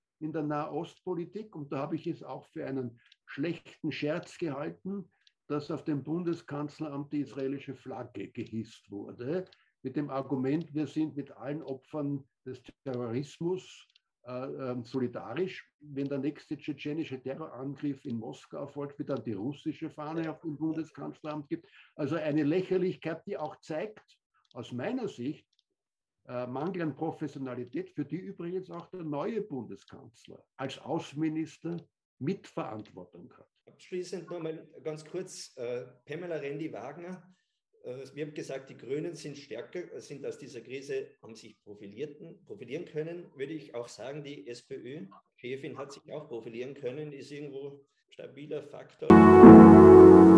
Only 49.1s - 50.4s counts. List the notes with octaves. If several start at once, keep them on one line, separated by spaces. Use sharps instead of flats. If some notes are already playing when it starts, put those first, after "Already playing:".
Already playing: F#2 E3 A3 F#4
F#2 E3 A3